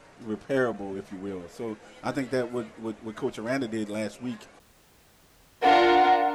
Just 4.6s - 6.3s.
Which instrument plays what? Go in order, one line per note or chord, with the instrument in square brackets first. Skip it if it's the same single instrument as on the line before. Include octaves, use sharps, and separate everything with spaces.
[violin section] D4 F4 A#4 [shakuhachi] F#5